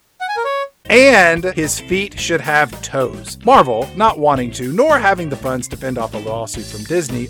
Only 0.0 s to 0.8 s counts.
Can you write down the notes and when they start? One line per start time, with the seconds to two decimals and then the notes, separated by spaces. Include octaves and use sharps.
0.21 F#5
0.29 G#5
0.37 A#4
0.45 C#5